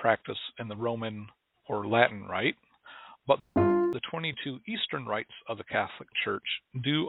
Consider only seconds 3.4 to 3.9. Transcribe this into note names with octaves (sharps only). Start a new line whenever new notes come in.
G2 F4